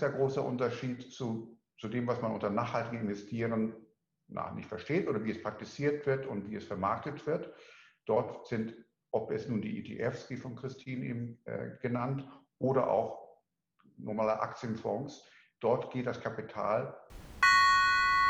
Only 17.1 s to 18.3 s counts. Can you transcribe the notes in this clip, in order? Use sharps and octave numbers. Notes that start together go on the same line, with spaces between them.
C#6 F#6 A#6 B6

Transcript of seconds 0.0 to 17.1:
der große Unterschied zu, zu dem, was man unter nachhaltigem Investieren na, nicht versteht oder wie es praktiziert wird und wie es vermarktet wird. Dort sind, ob es nun die ETFs, wie von Christine eben äh, genannt, oder auch normale Aktienfonds, Dort geht das Kapital,